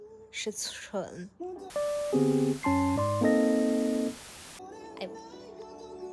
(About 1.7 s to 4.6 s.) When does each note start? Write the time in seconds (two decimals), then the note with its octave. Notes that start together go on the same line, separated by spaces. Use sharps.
1.76 D5
2.13 D3 B3 C4 G4 G#4
2.63 F#2 C#4 A5 C6 C7
2.96 G#2 D5 C6
3.21 A#3 C4 D#4 A4 D#5 A#6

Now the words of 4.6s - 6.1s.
哎。